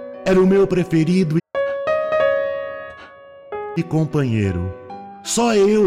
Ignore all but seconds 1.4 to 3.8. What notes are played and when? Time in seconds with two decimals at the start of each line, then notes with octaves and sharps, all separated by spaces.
1.55 C#5
1.87 D#5
2.12 D#5
2.20 C#5
3.52 G#4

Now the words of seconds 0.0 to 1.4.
Era o meu preferido